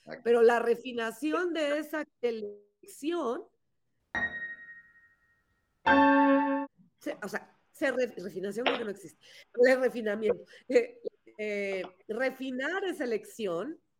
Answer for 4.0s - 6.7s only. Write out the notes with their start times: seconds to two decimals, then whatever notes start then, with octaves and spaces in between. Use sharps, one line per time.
4.15 A#6
5.87 C#4 A5 G6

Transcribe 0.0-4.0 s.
pero la refinación de esa elección,